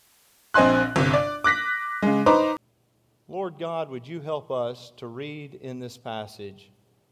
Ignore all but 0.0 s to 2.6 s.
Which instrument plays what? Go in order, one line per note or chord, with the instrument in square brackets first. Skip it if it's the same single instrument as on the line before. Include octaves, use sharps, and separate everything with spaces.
[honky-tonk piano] A#1 C4 D#5 G#5 C6 F#6
G1 C3
D5
D6 F#6 A#6 B6
C#3 G#3
D#4 B4 C5 A#5 D6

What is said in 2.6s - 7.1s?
Lord God, would you help us to read in this passage